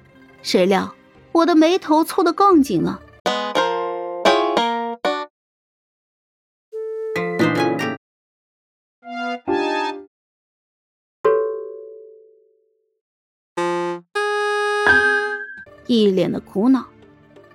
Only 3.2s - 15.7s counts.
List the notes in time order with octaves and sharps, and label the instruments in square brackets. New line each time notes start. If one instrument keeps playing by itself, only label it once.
[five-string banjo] G#3 B3
F3 A#4 C5
E4 F4 G#4 C#5 G5
A#3 A#4
D4 F#4
[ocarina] A4
[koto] F3 [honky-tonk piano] B6
[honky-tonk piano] A#2 E3 B6 [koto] D4 D#4 C5
[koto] C#3 C#4 G#5 [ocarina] A4
[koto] A2 G4 A#5 [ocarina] A#3
[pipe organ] B3 F5
[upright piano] D4 F4 G4 [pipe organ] D#4 G#5 A5
[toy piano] F#4 G4 A4 B4 C#5
[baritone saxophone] F3
G#4
[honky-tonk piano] G6 G#6